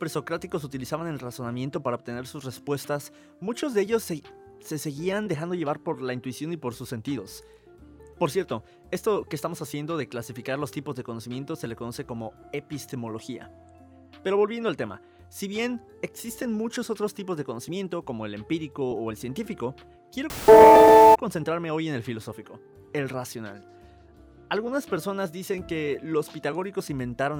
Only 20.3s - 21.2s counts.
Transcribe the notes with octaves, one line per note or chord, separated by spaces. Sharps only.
A3 D#4 A4
D5
A5
A5